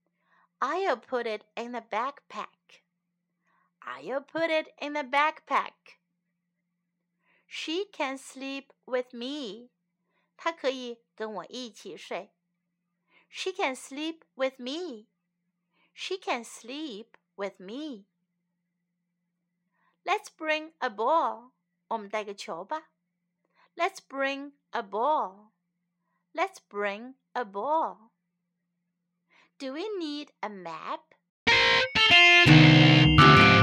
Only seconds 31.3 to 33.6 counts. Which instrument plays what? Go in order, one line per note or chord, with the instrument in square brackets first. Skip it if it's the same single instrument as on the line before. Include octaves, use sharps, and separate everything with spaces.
[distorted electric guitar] A#4 C5 [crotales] C#7
[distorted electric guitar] A4 [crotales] F7 G7
[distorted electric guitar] F4 [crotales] C7 E7 F7
[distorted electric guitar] C2 [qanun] D#3 B3 D4
[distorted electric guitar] D2 [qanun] C3 F3 C#4 [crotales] D6 E6 F#6
[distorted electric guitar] G#2 F3 [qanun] D#5 F5 [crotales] D7